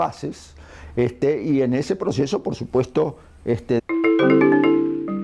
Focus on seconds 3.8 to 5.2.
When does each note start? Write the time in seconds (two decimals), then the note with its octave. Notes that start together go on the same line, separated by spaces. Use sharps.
3.89 E4
4.04 E4 A4
4.19 D3 G3 C4 G4 C5
4.30 E4 A4
4.41 D4 G4
4.52 D4
4.64 E4 A4
5.08 G3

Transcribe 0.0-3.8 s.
bases, este, y en ese proceso, por supuesto, este,